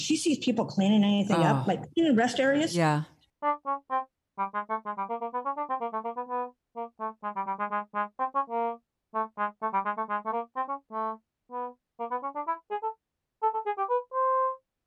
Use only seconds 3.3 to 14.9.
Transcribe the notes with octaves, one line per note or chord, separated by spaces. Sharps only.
D4
C#4
C4
G3
G#3
A3
G#3
G3
A#3
A#3
B3
C#4
D4
C4
A#3
A3
A#3
B3
B3
A#3
A3
G#3
G3
G3
G#3
G#3
G#3
C4
C#4
A#3
A3
G#3
A3
G3
G#3
A3
G#3
A3
A#3
C4
C#4
A3
B3
A#3
B3
C#4
D4
E4
G#4
A4
A4
A4
G#4
G4
B4
C5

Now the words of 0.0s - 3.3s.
She sees people cleaning anything Oh. up, like cleaning rest areas. Yeah.